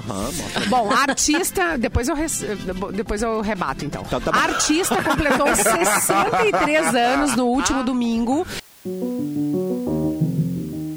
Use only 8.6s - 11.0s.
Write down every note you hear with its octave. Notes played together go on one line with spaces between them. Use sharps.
F#3
B3
D3
D3
F#3
B3
D#2
D#3
F1
F1
D#2
D#3